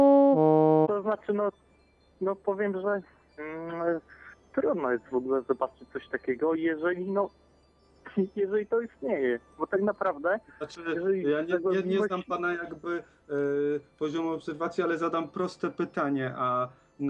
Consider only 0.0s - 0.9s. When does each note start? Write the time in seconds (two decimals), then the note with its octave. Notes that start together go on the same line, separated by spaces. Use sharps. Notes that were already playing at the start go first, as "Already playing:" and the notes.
Already playing: C#4
0.35 D#3